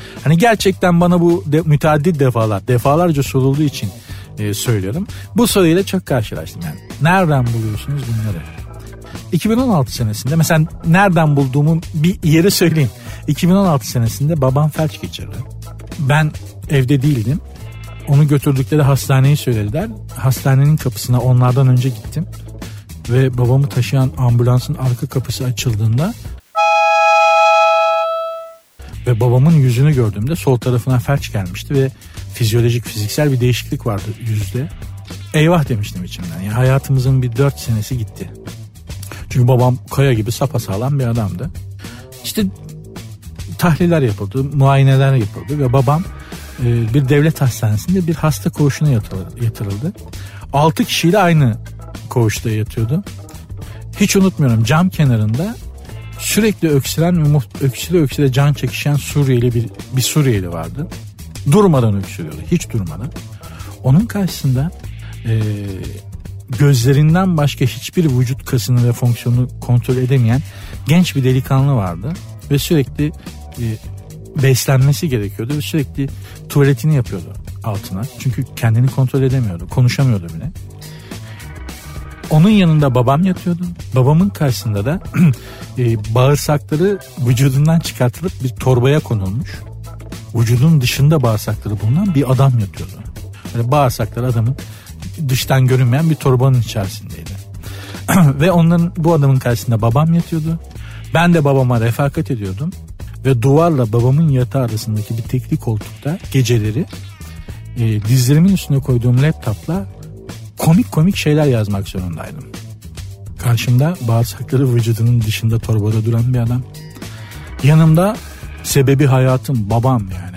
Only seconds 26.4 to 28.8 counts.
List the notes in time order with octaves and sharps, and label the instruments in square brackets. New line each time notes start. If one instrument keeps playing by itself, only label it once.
[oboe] E5 [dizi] G#5